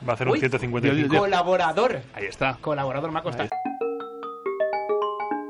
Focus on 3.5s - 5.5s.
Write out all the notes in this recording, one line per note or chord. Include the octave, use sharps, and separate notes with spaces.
F#5
C#4
A#4
E6
D#6
G4
D#5
G#5
G#4
C6
G#5
D4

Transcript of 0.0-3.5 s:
Va a hacer un Uy, 155. Colaborador. Ahí está. Colaborador me ha costado.